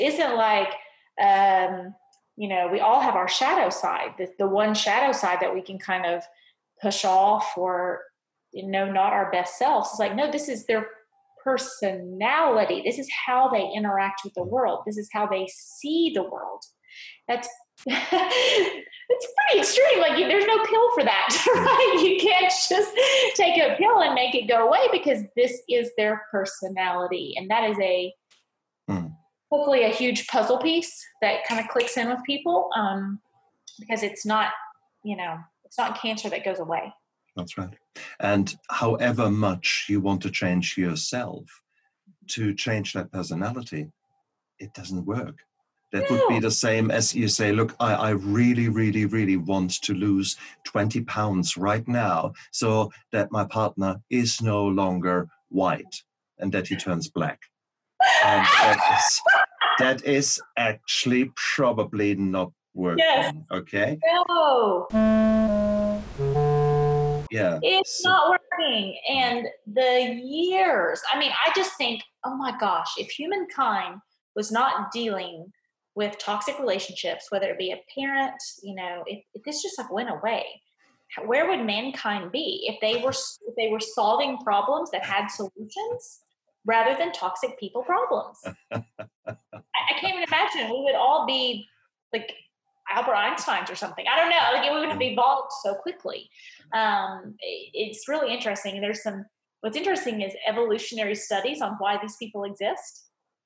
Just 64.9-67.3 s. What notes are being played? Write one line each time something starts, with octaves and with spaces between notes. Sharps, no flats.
A3
G#3
C#3
D3